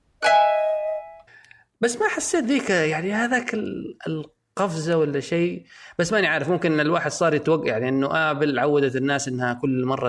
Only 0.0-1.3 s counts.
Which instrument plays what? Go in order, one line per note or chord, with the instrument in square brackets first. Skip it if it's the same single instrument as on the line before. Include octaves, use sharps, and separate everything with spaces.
[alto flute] D#5 [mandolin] E5 G#5 F#6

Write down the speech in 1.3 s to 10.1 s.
بس ما حسيت ذيك يعني هذاك ال- القفزة ولا شيء. بس ماني عارف ممكن الواحد صار يتوقع يعني إنه آبل عودت الناس إنها كل مرة